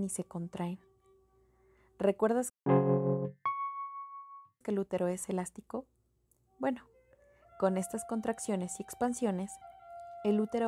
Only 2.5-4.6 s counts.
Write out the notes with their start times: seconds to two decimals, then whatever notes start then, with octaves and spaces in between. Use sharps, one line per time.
2.66 C#3 F#3 G#4 C5
3.46 C#6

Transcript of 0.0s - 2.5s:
y se contraen. ¿Recuerdas